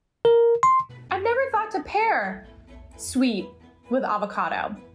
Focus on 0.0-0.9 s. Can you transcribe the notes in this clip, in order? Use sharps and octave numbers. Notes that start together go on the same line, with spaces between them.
A#4
C6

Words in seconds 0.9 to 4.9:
I've never thought to pair sweet with avocado.